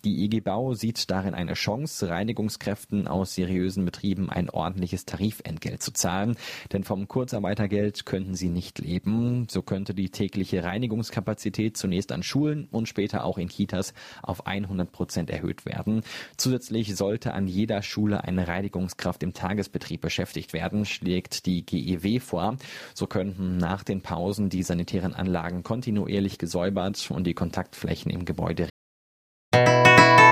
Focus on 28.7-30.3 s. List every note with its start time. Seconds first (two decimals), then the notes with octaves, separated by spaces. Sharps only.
29.53 B2
29.66 E4
29.85 F#4
29.97 E4
30.18 A4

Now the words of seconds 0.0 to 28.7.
Die IG Bau sieht darin eine Chance, Reinigungskräften aus seriösen Betrieben ein ordentliches Tarifentgelt zu zahlen werden, denn vom Kurzarbeitergeld könnten sie nicht leben. So könnte die tägliche Reinigungskapazität zunächst an Schulen und später auch in Kitas auf 100 Prozent erhöht werden. Zusätzlich sollte an jeder Schule eine Reinigungskraft im Tagesbetrieb beschäftigt werden, schlägt die GEW vor. So könnten nach den Pausen die sanitären Anlagen kontinuierlich gesäubert und die Kontaktflächen im Gebäude